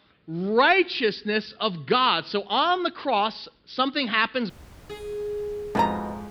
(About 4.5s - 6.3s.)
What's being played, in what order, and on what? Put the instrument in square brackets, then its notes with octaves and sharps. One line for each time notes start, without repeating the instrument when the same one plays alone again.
[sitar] G#4
[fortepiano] F2 G#2 [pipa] B2 E3 A#5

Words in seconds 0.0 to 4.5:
righteousness of God. So on the cross, something happens.